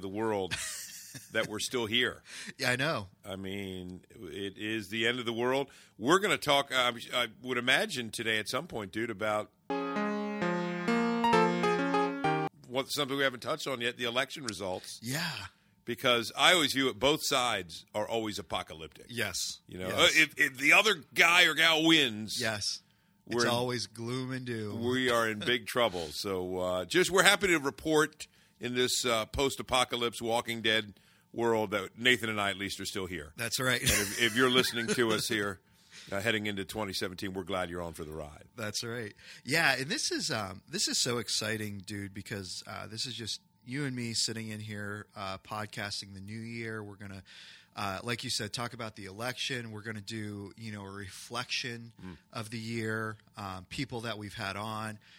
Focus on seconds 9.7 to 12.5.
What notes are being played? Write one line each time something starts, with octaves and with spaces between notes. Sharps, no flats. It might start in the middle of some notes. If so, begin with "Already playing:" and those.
Already playing: F3 C#4 G#4 G#5
G#3
F3
A#3
A#5
F3 A4 A5
G#4 G#5
C#4
G#4 G#5
D#3 G4 G5